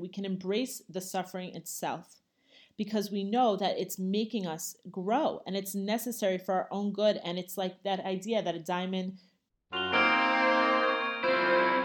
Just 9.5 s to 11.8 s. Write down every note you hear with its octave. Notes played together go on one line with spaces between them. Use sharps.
F#2 F4 F#4 F7 G7
A#3 C4 D#4 C5 F6 G#6 D7
C#6 G#6
C4 E4 F4 C5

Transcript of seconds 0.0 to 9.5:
We can embrace the suffering itself because we know that it's making us grow and it's necessary for our own good. And it's like that idea that a diamond